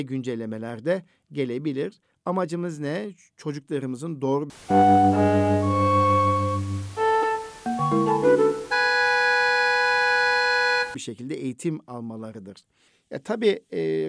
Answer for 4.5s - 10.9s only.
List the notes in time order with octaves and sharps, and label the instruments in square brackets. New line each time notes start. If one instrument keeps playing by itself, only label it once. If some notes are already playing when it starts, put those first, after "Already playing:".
[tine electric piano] G2 [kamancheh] F#5
[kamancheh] G#3
C5 C#6
A4
[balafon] A#3
[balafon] D3 G5 [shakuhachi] C#6
[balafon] G#3 E4 A#4
[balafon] A4 G#5 B5 [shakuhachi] A5
[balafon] C#4 D4 F#4 [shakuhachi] B4
[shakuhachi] A4
[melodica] B4 G#5